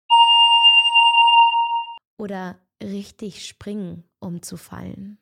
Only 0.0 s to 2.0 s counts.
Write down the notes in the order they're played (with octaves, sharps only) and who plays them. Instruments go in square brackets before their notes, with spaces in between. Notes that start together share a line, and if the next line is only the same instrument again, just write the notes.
[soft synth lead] A#5 [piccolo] F7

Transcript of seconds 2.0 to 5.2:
oder richtig springen, um zu fallen.